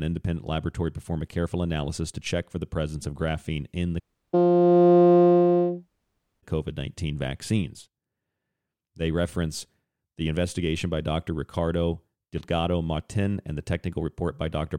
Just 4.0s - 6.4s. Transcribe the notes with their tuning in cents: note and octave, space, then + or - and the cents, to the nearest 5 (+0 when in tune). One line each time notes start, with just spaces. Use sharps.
F3 +5